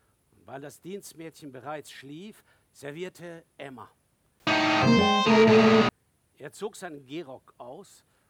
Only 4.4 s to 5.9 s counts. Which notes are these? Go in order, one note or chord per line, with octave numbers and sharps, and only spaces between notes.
A2 D#4
C3 D#3 A#3 C5
G#3 D5 G5
C3 G#3 A3 A4 A#4
A#2 G#3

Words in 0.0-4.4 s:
Und weil das Dienstmädchen bereits schlief, servierte Emma.